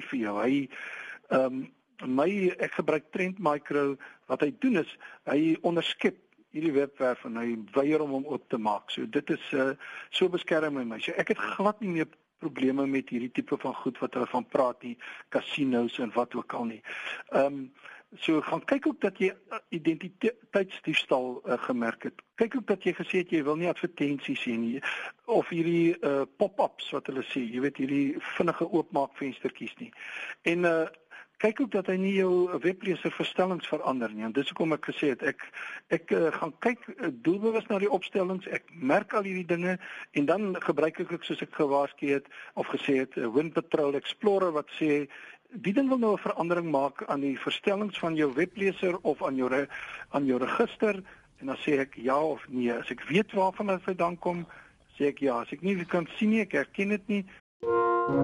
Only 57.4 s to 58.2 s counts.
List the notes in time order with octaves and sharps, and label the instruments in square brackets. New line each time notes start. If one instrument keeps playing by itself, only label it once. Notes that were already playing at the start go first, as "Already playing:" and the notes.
[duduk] F4 [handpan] A#4
[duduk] C#3 [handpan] C#4 B4